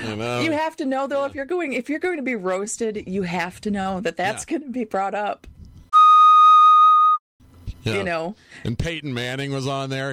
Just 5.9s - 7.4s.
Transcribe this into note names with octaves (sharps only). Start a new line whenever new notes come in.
D#6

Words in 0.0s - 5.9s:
You know, you have to know though if you're going if you're going to be roasted, you have to know that that's Yeah. going to be brought up.